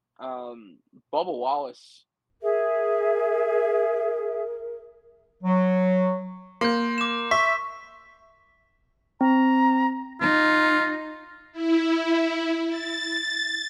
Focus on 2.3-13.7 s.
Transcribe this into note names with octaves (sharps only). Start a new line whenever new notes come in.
G#4 A#4 E5
F#3
A#3 C6 G6
D6 E7
E5 C#6 B6
C4 A#5
D#4 F4
E4
A6